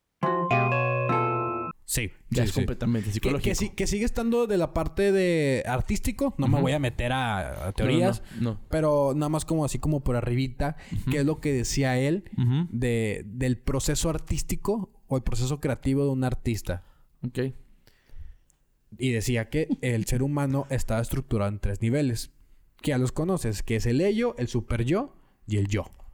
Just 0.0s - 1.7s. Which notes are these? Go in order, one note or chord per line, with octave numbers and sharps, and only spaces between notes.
E3 F3 F#4 C6
B2 G#3 G4 F5 D#7
C#5 E7
E2 A#2 F4 A4 E6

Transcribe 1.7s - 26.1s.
Sí, Ya sí, es sí. completamente psicológico. que, que sigue estando de la parte de artístico. No me voy a meter a, a teorías. No, no, Pero nada más como así como por arribita. Que es lo que decía él de, del proceso artístico o el proceso creativo de un artista. Ok. Y decía que el ser humano estaba estructurado en tres niveles. Que ya los conoces. Que es el ello, el super yo y el yo.